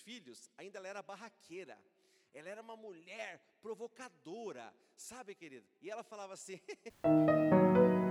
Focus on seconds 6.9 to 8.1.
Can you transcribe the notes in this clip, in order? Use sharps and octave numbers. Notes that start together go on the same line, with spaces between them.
D#3 E5
D#5
F#3 C#5
B4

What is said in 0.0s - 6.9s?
filhos, ainda ela era barraqueira. Ela era uma mulher provocadora, sabe, querido? E ela falava assim: